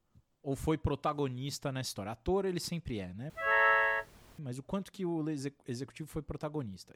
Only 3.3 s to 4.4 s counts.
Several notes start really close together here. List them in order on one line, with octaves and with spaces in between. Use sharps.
E5 C#5 A4 A#5